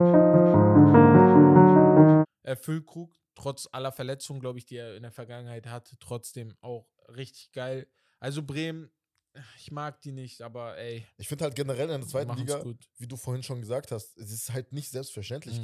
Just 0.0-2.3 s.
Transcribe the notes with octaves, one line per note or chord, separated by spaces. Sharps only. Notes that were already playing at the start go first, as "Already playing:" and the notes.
Already playing: F3
D#4
F3
G#2
D3
A#3
F#3
D3
F#3
D#4
D#3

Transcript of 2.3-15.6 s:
Er Füllkrug, trotz aller Verletzungen, glaube ich, die er in der Vergangenheit hatte, trotzdem auch richtig geil. Also Bremen, ich mag die nicht, aber ey, Ich finde halt generell in der zweiten Liga, gut. wie du vorhin schon gesagt hast, es ist halt nicht selbstverständlich, Mhm.